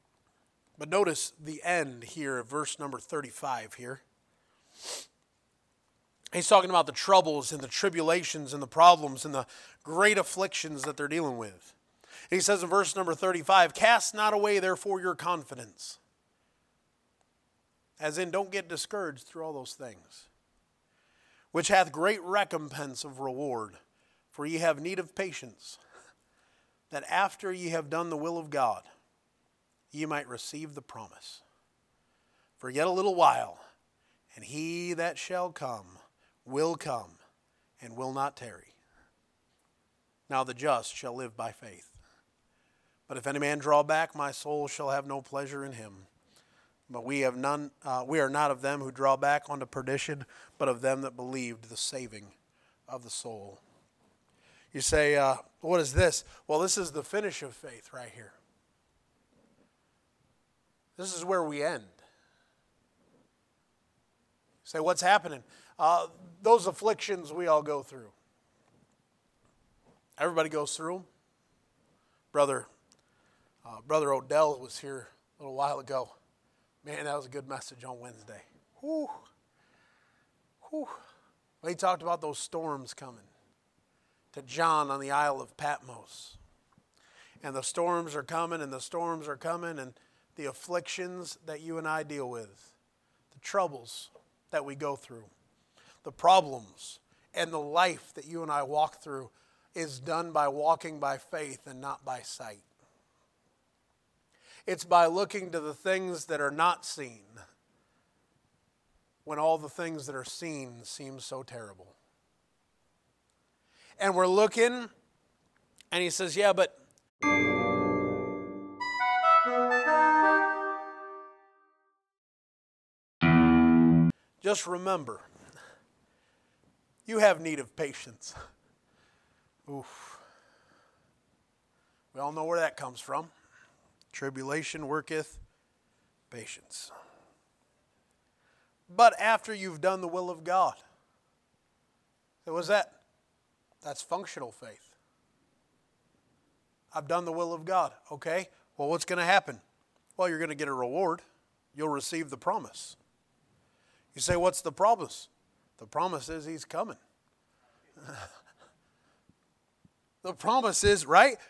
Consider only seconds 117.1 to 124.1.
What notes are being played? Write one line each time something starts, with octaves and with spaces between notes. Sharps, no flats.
B1 G2 A#2 D4 D6 C7
B5
F#5
E5
B3
A5
D#4
G4
E2